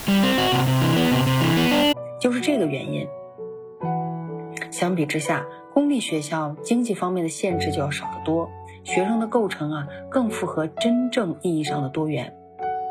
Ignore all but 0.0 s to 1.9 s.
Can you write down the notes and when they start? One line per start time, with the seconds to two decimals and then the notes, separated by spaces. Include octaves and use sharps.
0.08 G3
0.23 C4
0.38 F#4
0.52 C3
0.67 C3
0.82 E3
0.96 B3
1.12 C3
1.27 C3
1.41 E3
1.57 B3
1.71 D4